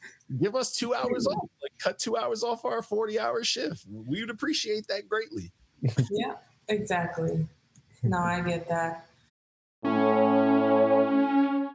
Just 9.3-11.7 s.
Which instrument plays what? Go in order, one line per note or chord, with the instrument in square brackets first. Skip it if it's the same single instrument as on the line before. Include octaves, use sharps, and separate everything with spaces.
[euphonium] A2 [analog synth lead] C#4